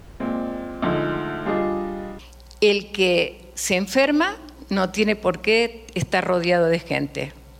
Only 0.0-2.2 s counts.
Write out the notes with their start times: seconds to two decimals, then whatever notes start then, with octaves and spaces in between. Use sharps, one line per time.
0.20 A#2 G#3 C4
0.82 D2 D3 F3 G#3 D#4
1.45 G3 D4 F4 G#4 D#5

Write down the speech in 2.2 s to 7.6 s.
El que se enferma no tiene por qué estar rodeado de gente,